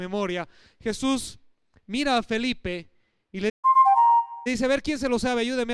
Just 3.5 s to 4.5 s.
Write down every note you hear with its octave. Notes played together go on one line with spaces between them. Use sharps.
C6
C6
G5
A#5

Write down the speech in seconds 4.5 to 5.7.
dice, a ver quién se lo sabe, ayúdeme